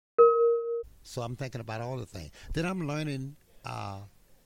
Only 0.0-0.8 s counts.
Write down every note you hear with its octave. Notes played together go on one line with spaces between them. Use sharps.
A#4